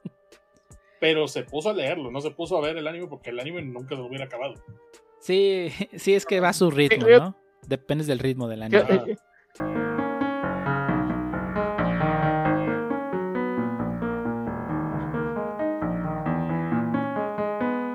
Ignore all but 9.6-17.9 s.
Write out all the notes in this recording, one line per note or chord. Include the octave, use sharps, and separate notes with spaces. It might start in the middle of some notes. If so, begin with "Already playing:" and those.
Already playing: G#1
A#3
C#4
C#4
F#1
C#3
B1
B1
F#1
G#3
A#1
D#3
D#3
G#1
A#3
C#4
F#3
B3
A#2
A#1
A#3
A#2
E1
D#2
C#2
A#3
G#3
D#4
A#1
D#3
E2
E3
A#2
C#4
G#3
G#3
B3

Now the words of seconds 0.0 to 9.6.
Pero se puso a leerlo, no se puso a ver el anime porque el anime nunca se lo hubiera acabado. Sí, sí, es que va a su ritmo, ¿no? Depende del ritmo del anime.